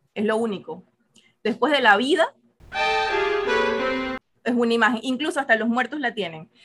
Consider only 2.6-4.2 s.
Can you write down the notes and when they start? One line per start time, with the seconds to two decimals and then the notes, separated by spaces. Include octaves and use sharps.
2.75 A4 D#5 G5 A5
3.11 F4 G4 G#4
3.45 A#3 C4 G4 A4 B4 C#5
3.78 C4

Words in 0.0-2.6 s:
Es lo único. Después de la vida,